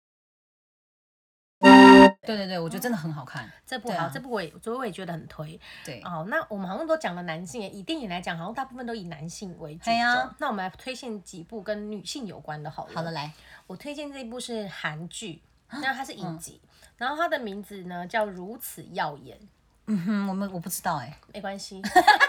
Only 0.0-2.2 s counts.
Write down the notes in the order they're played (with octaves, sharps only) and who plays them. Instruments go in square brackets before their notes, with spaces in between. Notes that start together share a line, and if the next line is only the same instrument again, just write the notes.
[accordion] G3 A#5 [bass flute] C4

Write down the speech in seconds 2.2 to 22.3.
对对对，我觉得真的很好看。嗯、这部好，啊、这部我也，所以我也觉得很推。对，哦，那我们好像都讲了男性，以电影来讲，好像大部分都以男性为主。对啊。那我们来推荐几部跟女性有关的，好了。好的，来，我推荐这一部是韩剧，那它是影集，嗯、然后它的名字呢叫《如此耀眼》。嗯哼，我们我不知道哎，没关系。